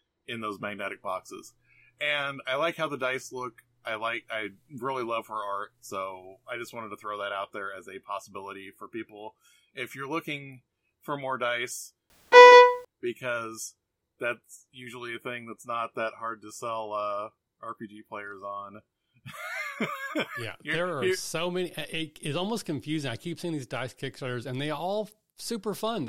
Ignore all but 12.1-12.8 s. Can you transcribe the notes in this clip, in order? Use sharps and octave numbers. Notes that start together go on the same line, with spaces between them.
B4